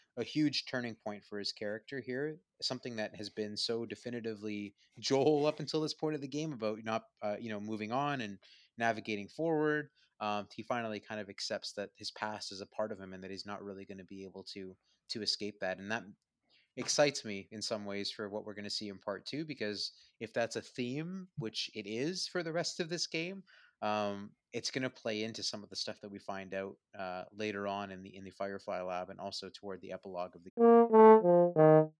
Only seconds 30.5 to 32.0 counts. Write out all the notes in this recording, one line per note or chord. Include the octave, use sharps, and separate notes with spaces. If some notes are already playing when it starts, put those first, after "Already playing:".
A#3
A3
F3
D#3